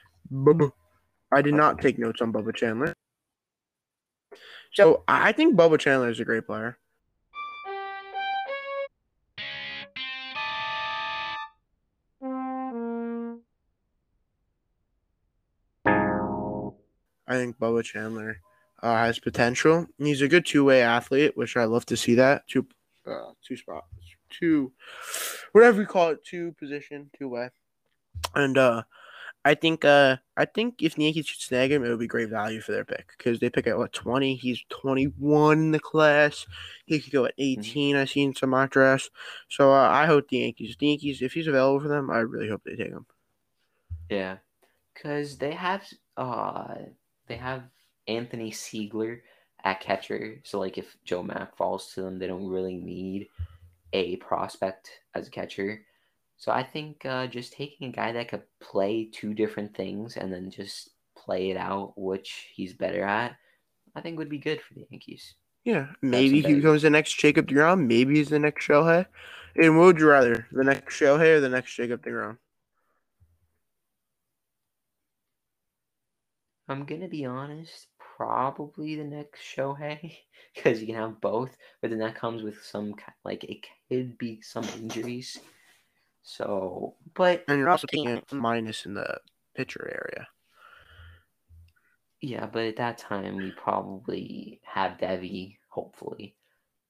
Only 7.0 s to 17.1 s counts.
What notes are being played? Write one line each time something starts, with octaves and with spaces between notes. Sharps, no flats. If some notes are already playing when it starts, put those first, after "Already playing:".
D6
G4
G5
C#5
G#3 C#4
C4
E4 D#5 A5 D6 D#6
C4
A#3
C2 G#2 F3 D#4 G#5 A5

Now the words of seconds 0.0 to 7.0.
Bubba. I did not take notes on Bubba Chandler. So I I think Bubba Chandler is a great player.